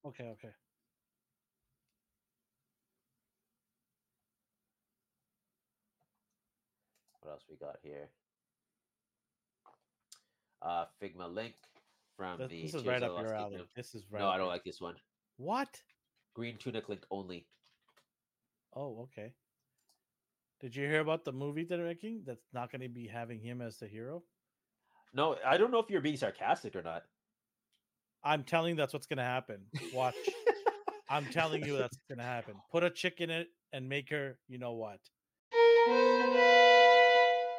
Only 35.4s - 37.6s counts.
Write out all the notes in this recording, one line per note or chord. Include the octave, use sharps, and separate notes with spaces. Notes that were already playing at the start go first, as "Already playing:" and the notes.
A#4
B3 C5
B4 F5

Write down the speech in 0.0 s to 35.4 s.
Okay, okay. What else we got here? Uh Figma Link from This, the this is Tears right up your alley. Kingdom. This is right. No, I don't like this one. What? Green Tunic Link only. Oh, okay. Did you hear about the movie they're making? That's not going to be having him as the hero. No, I don't know if you're being sarcastic or not. I'm telling you, that's what's going to happen. Watch. I'm telling you, that's going to happen. Put a chick in it and make her. You know what?